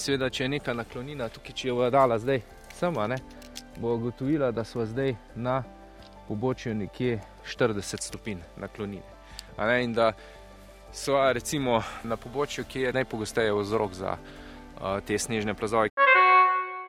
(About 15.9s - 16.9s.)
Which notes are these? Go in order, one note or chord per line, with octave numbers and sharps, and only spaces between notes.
C#5
C5
F#4